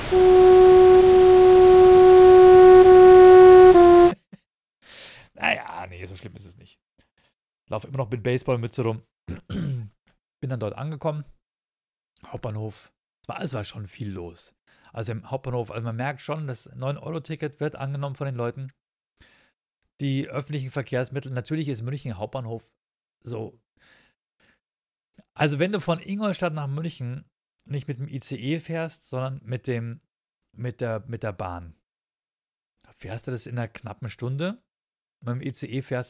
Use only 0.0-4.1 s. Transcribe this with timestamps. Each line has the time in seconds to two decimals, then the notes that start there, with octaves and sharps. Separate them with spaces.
0.13 F#4
1.03 F#4
2.85 F#4
3.74 F4